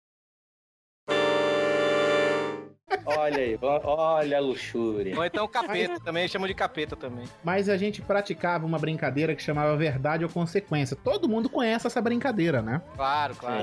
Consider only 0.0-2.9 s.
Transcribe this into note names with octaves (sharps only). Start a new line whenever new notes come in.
G#2 D3 A#3 G4 D5